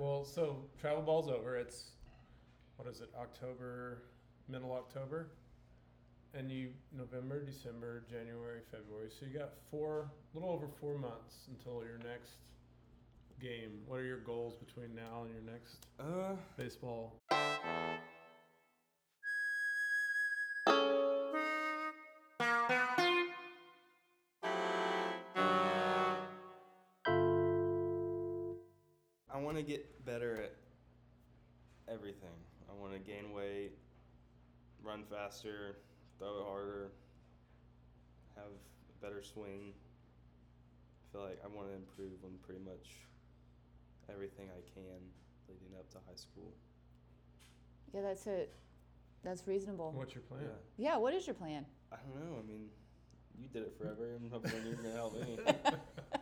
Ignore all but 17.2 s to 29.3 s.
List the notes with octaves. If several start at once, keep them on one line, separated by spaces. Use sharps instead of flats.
D3 C5 E5 G5
E2 A4
G#6
C#4 G#4 A4
D#4
A#3
B3
F4
F3 F#3 A3 C4 E4 G4
G2 D#3 F#3
G1 F4 A4 E5 B5 G6